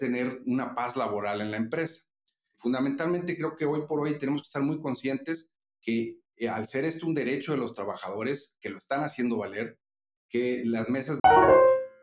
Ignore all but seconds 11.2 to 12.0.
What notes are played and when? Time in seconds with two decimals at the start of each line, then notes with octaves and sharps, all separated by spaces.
11.24 F#5
11.30 A#4
11.36 F#4
11.42 C#5
11.48 C5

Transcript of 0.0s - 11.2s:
tener una paz laboral en la empresa. Fundamentalmente creo que hoy por hoy tenemos que estar muy conscientes que eh, al ser esto un derecho de los trabajadores que lo están haciendo valer, que las mesas